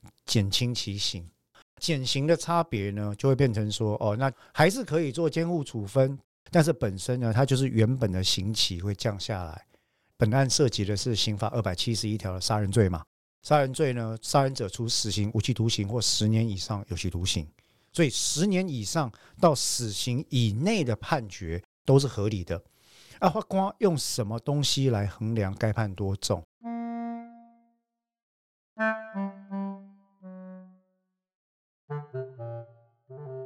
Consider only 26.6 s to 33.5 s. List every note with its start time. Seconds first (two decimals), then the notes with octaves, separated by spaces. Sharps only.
26.64 A#3
28.79 A3
29.15 G3
29.51 G3
30.23 F#3
31.90 D3
32.14 C3
32.38 A#2
33.10 C3
33.17 D3
33.26 C3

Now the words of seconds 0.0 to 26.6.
减轻其刑？减刑的差别呢，就会变成说，哦，那还是可以做监护处分，但是本身呢，它就是原本的刑期会降下来。本案涉及的是刑法二百七十一条的杀人罪嘛？杀人罪呢，杀人者处死刑、无期徒刑或十年以上有期徒刑，所以十年以上到死刑以内的判决都是合理的。啊，法官用什么东西来衡量该判多重？